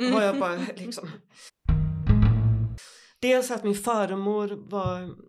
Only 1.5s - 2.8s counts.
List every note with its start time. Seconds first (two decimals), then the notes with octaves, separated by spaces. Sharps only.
1.69 F#2 D#3
2.07 A2 G#3
2.22 A#1 A2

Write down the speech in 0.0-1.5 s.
Mm. Har jag bara liksom